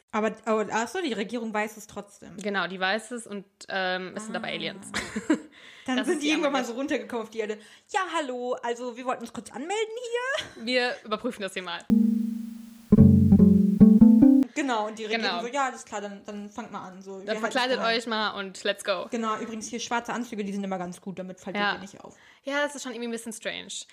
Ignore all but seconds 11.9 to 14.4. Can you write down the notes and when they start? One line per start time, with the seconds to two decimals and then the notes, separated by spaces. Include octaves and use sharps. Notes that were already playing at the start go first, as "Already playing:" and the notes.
Already playing: G#3 A#3
12.92 G#3
12.98 F#2 C#3 G3 A3
13.32 G3
13.39 F#3 G#3
13.80 G3 A3
14.01 A3 B3
14.22 C4 D4